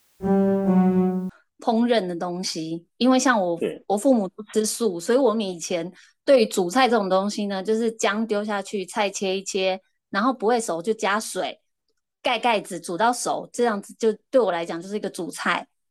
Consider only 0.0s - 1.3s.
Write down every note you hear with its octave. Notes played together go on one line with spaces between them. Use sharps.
G3
F#3